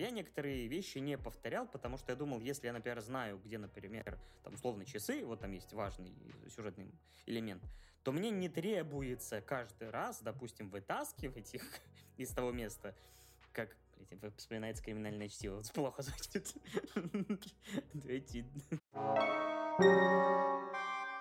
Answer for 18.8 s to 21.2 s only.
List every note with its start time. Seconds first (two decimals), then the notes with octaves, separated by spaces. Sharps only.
18.94 A2 C#3
19.16 D#4 E5 C#6
19.79 F#3 G3 C#4 G4 A#6
20.73 G5 C6 D6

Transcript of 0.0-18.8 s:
я некоторые вещи не повторял, потому что я думал, если я, например, знаю, где, например, там, условно, часы, вот там есть важный сюжетный элемент, то мне не требуется каждый раз, допустим, вытаскивать их из того места, как вспоминается криминальное чтиво. Плохо звучит. Эти